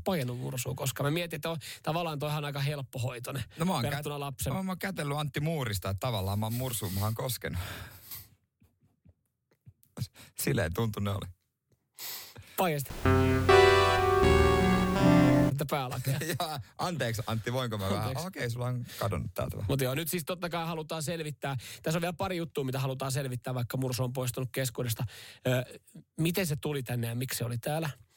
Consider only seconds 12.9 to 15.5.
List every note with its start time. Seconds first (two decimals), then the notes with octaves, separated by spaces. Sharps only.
13.05 F#2 C3
13.49 F#4 G4 B4 D5 E5
14.22 A#1 D#2 C#5
14.56 F#3
14.96 C3 F3 G3 D4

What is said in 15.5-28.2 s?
että päälakea. ja anteeksi Antti, voinko mä vähän? Anteeksi. Okei, sulla on kadonnut täältä vähän. Mutta joo, nyt siis totta kai halutaan selvittää. Tässä on vielä pari juttua, mitä halutaan selvittää, vaikka Mursu on poistunut keskuudesta. Ö, miten se tuli tänne ja miksi se oli täällä?